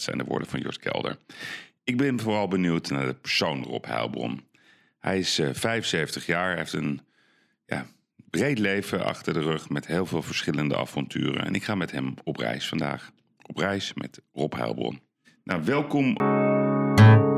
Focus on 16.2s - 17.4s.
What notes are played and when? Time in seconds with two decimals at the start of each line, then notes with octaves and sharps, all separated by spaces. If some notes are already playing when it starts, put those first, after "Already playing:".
Already playing: C#3 G#3 D#4 F#4 A4
16.98 A2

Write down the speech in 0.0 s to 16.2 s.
zijn de woorden van Jort Kelder. Ik ben vooral benieuwd naar de persoon Rob Heilbron. Hij is 75 jaar, heeft een ja, breed leven achter de rug met heel veel verschillende avonturen. En ik ga met hem op reis vandaag. Op reis met Rob Heilbron. Nou, welkom